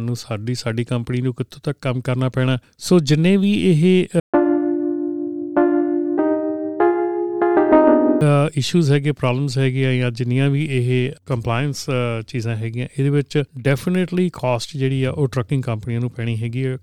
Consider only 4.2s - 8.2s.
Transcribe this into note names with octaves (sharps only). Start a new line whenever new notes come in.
D4 F4
D4 F4
D#4 G4
F4 G#4
F4 G#4
D#4 G4
C4 D#4
B3 D4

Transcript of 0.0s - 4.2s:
ਨੂੰ ਸਾਡੀ ਸਾਡੀ ਕੰਪਨੀ ਨੂੰ ਕਿੱਥੋਂ ਤੱਕ ਕੰਮ ਕਰਨਾ ਪੈਣਾ। ਸੋ ਜਿੰਨੇ ਵੀ ਇਹ